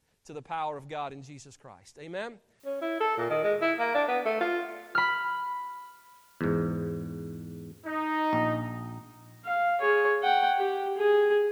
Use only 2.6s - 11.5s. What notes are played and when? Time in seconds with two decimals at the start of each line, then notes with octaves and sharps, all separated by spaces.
2.65 C#4
2.82 E4
3.00 A4
3.17 A#2
3.30 D#3
3.43 G#3
3.61 E4
3.79 A#3
3.95 D4
4.08 B3
4.26 A3
4.41 F4
4.95 B5 F6
6.41 E2 G#2
7.86 D#4
8.33 A#1
9.45 F5
9.81 G#4 C#5
10.23 F#5 G5
10.58 G4
10.98 G#4